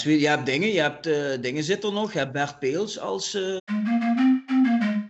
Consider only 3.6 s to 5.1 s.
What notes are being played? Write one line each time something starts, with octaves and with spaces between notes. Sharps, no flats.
G#3
A#3
A#3
C4
C4
A#3
G#3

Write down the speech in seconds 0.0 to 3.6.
Je hebt dingen. Je hebt dingen zitten nog. Je hebt Bert Peels als